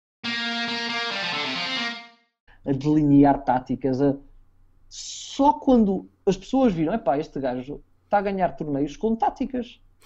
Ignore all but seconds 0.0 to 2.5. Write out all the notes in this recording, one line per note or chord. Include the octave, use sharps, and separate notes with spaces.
A#3
A#3
A#3
G3
F3
D3
C3
F3
C4
A#3